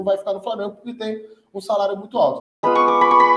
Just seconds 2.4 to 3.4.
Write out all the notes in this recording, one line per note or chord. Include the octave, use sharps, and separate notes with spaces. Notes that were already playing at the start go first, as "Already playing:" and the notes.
G#3 B3 F4 B5
C#6
D6
B5
C#6
B5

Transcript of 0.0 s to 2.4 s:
vai ficar no Flamengo porque tem um salário muito alto.